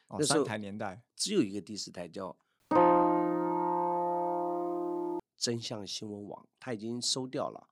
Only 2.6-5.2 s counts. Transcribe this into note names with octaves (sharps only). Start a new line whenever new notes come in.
F3 D#4